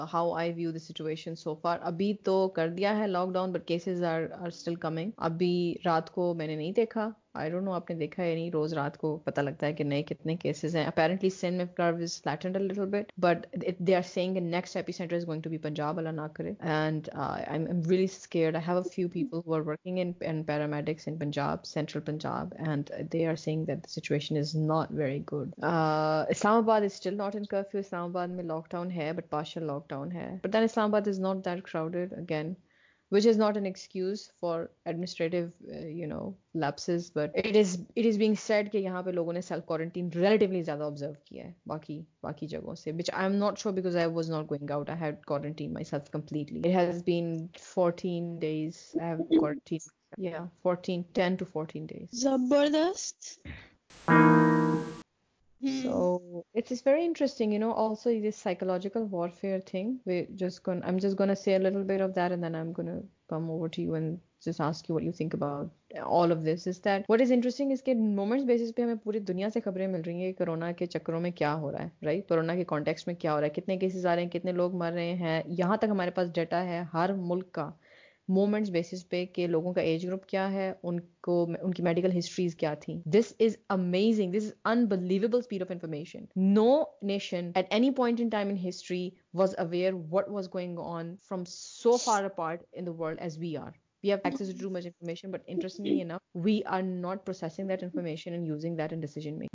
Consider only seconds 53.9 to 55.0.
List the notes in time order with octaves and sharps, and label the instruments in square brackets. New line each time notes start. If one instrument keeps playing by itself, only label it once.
[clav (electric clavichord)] E3 A#3 D#4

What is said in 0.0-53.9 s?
how I view the situation situation so far ابھی تو کر دیا ہے lockdown but cases are are still coming ابھی رات کو میں نے نہیں دیکھا آئی ڈونٹ نو آپ نے دیکھا ہے نہیں روز رات کو پتہ لگتا ہے کہ نئے کتنے کیسز ہیں اپیرنٹلی سین میں curve is flattened little bit but they are seeing next epicenter is going to be Punjab اللہ نہ کرے and I am really scared I have a few people who are working in paramedics in Punjab central Punjab and they are seeing that the situation is not very good Islamabad is still not in curfew Islamabad میں lock down ہے but partial lock down ہے but then Islamabad is not that crowded again which is not an excuse for administrative you know lapses but it it is is being said کہ یہاں پہ لوگوں نے self quarantine relatively زیادہ observe کیا ہے باقی باقی جگہوں سے which I am not sure because I was not going out I had quarantine myself completely it has been fourteen days I have quarantine fourteen ten to fourteen days زبردست